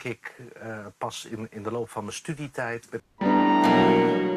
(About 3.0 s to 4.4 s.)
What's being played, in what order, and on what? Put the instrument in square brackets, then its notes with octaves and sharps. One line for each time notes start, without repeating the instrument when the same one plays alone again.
[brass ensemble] A2 A#5 [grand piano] G3 B3 D4
[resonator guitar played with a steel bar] B2 A#3 [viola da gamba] F#3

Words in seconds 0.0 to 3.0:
ik uh, pas in, in de loop van mijn studietijd ben